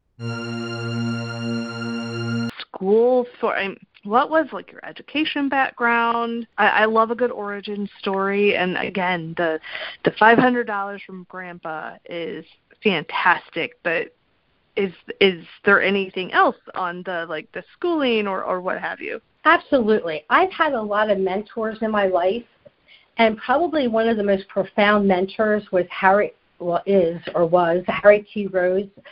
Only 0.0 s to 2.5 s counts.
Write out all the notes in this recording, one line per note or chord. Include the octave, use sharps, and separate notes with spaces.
A#2 F6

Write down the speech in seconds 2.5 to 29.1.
school for? I what was like your education background? I, I love a good origin story, and again, the the five hundred dollars from Grandpa is fantastic. But is is there anything else on the like the schooling or or what have you? Absolutely. I've had a lot of mentors in my life, and probably one of the most profound mentors was Harry, well, is or was Harry T. Rose